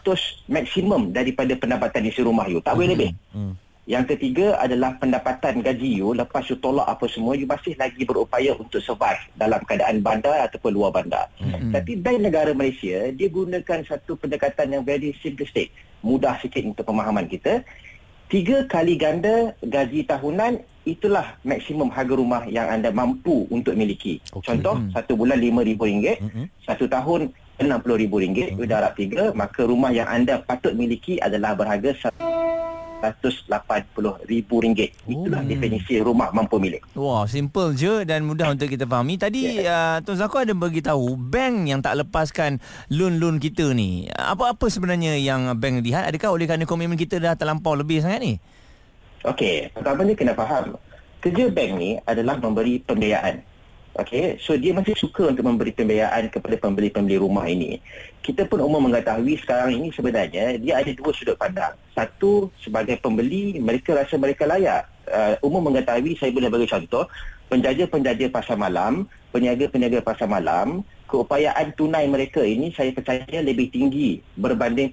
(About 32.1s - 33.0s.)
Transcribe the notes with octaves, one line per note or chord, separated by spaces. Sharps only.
E4